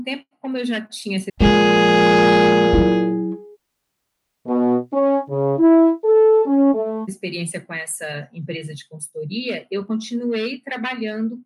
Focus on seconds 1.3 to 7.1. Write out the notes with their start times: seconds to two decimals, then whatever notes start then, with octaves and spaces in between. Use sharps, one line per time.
1.41 A#2 F3 G#3 G#4
2.73 F#3 E4
4.47 B2
4.93 C#4
5.29 C#3
5.59 E4
6.05 A4
6.46 C#4
6.75 A3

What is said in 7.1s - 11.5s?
experiência com essa empresa de consultoria, eu continuei trabalhando